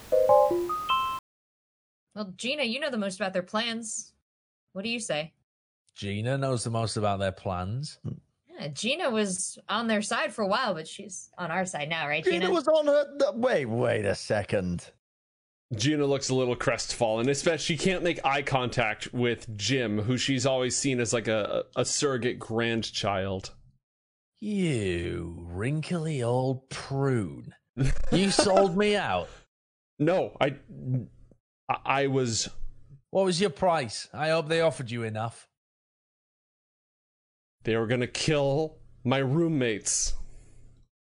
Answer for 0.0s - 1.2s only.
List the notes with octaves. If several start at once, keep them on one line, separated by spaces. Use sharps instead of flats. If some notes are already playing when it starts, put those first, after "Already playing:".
B4 C5 D#5
C5 D5 G#5 C6
F4
D#6
C6 E6 E7 G7